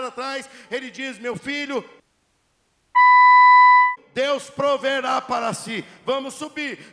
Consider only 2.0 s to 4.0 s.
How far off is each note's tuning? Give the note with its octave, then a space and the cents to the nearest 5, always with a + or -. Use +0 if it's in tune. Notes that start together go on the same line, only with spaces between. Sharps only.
B5 +15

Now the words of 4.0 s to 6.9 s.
Deus proverá para si. Vamos subir.